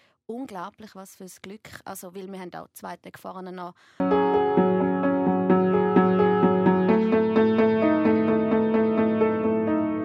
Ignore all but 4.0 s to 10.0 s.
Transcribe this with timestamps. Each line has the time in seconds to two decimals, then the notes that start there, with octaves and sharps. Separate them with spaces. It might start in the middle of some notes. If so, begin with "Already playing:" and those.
Already playing: F#3 C#4
4.11 G#4
4.34 G#4
4.57 F#3
4.80 C#4
5.03 C#4
5.26 F#3
5.50 F#3
5.73 G#4
5.96 F#3
6.19 G#4
6.43 F#3
6.66 F#3
6.89 A3
7.12 A3
7.36 A3
7.58 A3
7.82 D#4
8.05 A3
8.28 A3
8.51 A3
8.74 A3
8.98 A3
9.21 A4
9.44 A3
9.67 D#4